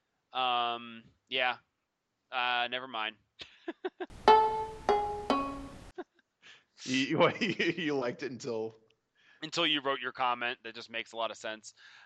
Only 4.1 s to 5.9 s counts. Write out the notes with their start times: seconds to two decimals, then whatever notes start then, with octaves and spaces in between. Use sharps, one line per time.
4.28 A4
4.89 G#4
5.30 C#4